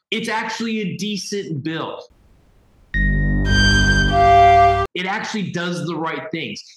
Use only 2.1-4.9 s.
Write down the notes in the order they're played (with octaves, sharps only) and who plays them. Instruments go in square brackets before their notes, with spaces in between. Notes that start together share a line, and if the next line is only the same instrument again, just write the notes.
[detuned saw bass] G1 [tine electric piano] A#6
[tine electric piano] B1 G2 [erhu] G6
[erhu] G4 [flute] F5